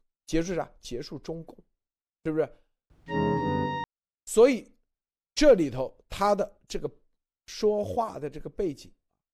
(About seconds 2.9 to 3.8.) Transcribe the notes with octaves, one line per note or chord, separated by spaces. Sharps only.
E2 C3 D#3 G#3 C#4 A#5
F#2 D3 G3 B3